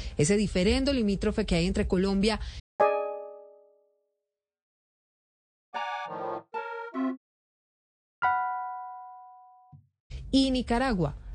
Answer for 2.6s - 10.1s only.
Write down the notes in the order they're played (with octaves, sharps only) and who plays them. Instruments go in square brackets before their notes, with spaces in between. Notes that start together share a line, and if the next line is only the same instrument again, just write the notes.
[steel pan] G#4 D5 D#5 G#5
[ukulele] D5 A#5 [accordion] F#5 G#5 D6
[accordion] A2 D#3 F3
[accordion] A#4 [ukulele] C#5 A5
[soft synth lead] C4 [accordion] F4 E5 [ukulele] F#4
[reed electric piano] F#5 B5 F6